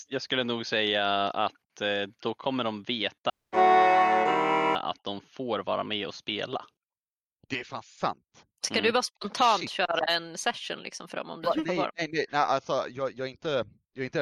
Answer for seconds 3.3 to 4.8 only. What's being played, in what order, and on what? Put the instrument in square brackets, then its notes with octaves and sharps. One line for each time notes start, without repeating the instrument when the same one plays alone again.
[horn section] A2 F#3 A3 [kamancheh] F#4
[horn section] D#3 G3 C4 E4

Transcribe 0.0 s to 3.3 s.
jag skulle nog säga att eh, då kommer de veta